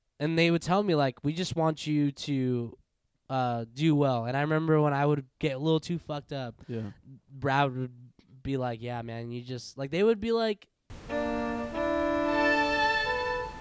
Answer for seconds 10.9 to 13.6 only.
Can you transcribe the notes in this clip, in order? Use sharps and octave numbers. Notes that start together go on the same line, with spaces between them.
A#3 D4
D4 E4
A4 A5
B4